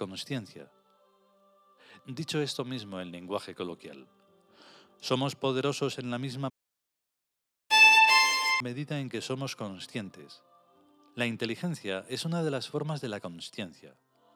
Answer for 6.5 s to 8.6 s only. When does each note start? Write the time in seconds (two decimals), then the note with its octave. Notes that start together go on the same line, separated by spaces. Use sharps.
7.71 A5
8.09 C6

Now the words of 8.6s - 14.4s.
medida en que somos conscientes. La inteligencia es una de las formas de la consciencia.